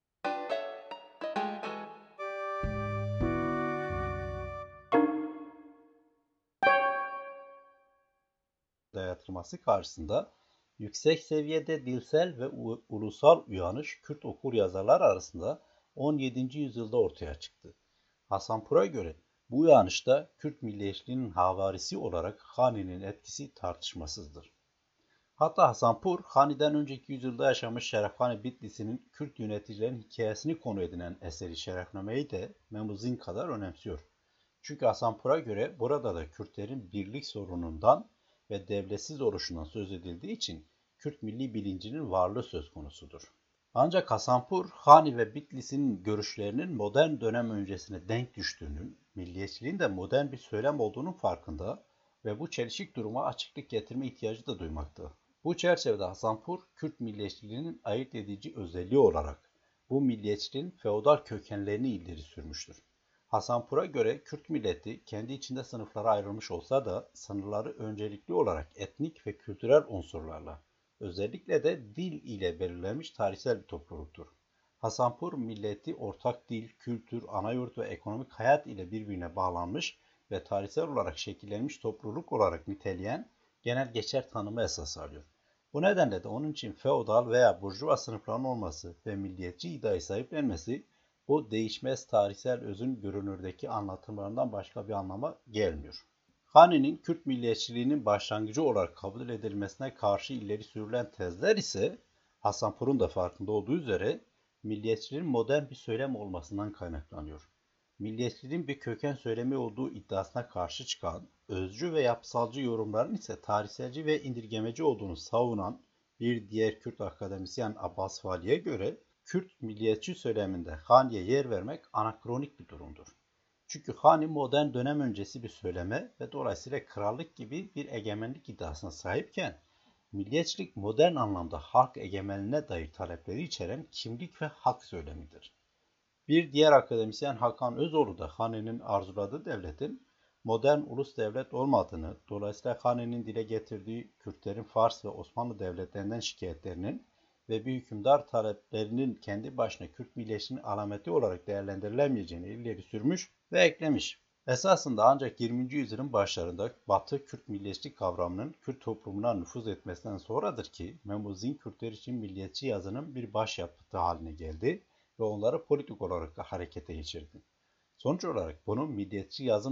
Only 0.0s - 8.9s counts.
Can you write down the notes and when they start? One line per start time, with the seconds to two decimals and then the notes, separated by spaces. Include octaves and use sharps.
0.24 D4 F4 G4 B4
0.50 A4 C#5 E5 F#5
0.91 A#5
1.21 E4 D#5
1.36 G#3 A3 F4 G4 G#4
1.63 E3 G#3 F#4 A4 G#5
2.19 G4 D5 D6
2.63 G#2
3.20 D3 B3 E4 F#4
3.89 C2 F#2
4.92 D4 D#4 A#4 F5 C#6
6.63 C#5 G5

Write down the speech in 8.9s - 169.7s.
dayatılması karşısında yüksek seviyede dilsel ve ulusal uyanış Kürt okur yazarlar arasında 17. yüzyılda ortaya çıktı. Hasanpur'a göre bu uyanışta Kürt milliyetçiliğinin havarisi olarak Hani'nin etkisi tartışmasızdır. Hatta Hasanpur, Hani'den önceki yüzyılda yaşamış Şerefhane Bitlisi'nin Kürt yöneticilerin hikayesini konu edinen eseri Şerefname'yi de Memuzin kadar önemsiyor. Çünkü Hasanpur'a göre burada da Kürtlerin birlik sorunundan ve devletsiz oluşundan söz edildiği için Kürt milli bilincinin varlığı söz konusudur. Ancak Hasanpur, Hani ve Bitlis'in görüşlerinin modern dönem öncesine denk düştüğünün, milliyetçiliğin de modern bir söylem olduğunun farkında ve bu çelişik duruma açıklık getirme ihtiyacı da duymakta. Bu çerçevede Hasanpur, Kürt milliyetçiliğinin ayırt edici özelliği olarak bu milliyetçiliğin feodal kökenlerini ileri sürmüştür. Hasanpur'a göre Kürt milleti kendi içinde sınıflara ayrılmış olsa da sınırları öncelikli olarak etnik ve kültürel unsurlarla, özellikle de dil ile belirlenmiş tarihsel bir topluluktur. Hasanpur milleti ortak dil, kültür, anayurt ve ekonomik hayat ile birbirine bağlanmış ve tarihsel olarak şekillenmiş topluluk olarak niteleyen genel geçer tanımı esas alıyor. Bu nedenle de onun için feodal veya burjuva sınıfların olması ve milliyetçi iddiayı sahiplenmesi bu değişmez tarihsel özün görünürdeki anlatımlarından başka bir anlama gelmiyor. Hani'nin Kürt milliyetçiliğinin başlangıcı olarak kabul edilmesine karşı ileri sürülen tezler ise Hasanpur'un da farkında olduğu üzere milliyetçiliğin modern bir söylem olmasından kaynaklanıyor. Milliyetçiliğin bir köken söylemi olduğu iddiasına karşı çıkan, özcü ve yapısalcı yorumların ise tarihselci ve indirgemeci olduğunu savunan bir diğer Kürt akademisyen Abbas Vali'ye göre Kürt milliyetçi söyleminde Hani'ye yer vermek anakronik bir durumdur. Çünkü Hani modern dönem öncesi bir söyleme ve dolayısıyla krallık gibi bir egemenlik iddiasına sahipken milliyetçilik modern anlamda halk egemenliğine dair talepleri içeren kimlik ve hak söylemidir. Bir diğer akademisyen Hakan Özoğlu da Hani'nin arzuladığı devletin modern ulus devlet olmadığını, dolayısıyla Hani'nin dile getirdiği Kürtlerin Fars ve Osmanlı devletlerinden şikayetlerinin ve bir hükümdar taleplerinin kendi başına Kürt milliyetçiliğinin alameti olarak değerlendirilemeyeceğini ileri sürmüş ve eklemiş. Esasında ancak 20. yüzyılın başlarında Batı Kürt milliyetçilik kavramının Kürt toplumuna nüfuz etmesinden sonradır ki Memuzin Kürtler için milliyetçi yazının bir başyapıtı haline geldi ve onları politik olarak da harekete geçirdi. Sonuç olarak bunun milliyetçi yazın